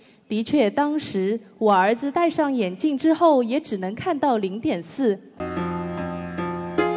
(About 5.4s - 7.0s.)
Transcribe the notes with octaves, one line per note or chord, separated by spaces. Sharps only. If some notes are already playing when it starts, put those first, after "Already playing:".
Already playing: F2 D#4 F#4
F3
F2
F3
F4 G#4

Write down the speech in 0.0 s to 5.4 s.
的确，当时我儿子戴上眼镜之后，也只能看到零点四，